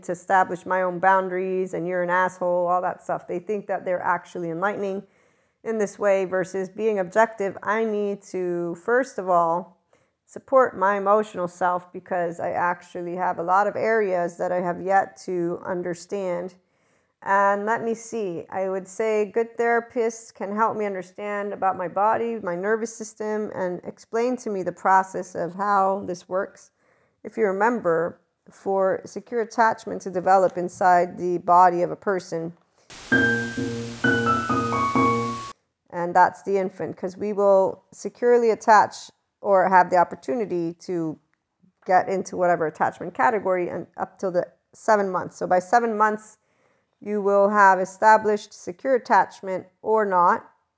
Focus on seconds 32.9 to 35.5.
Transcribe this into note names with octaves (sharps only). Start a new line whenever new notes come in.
A#2 G6
A#2
A#2 F#6
E6
A#2 D#6
C#6
A#2 C#6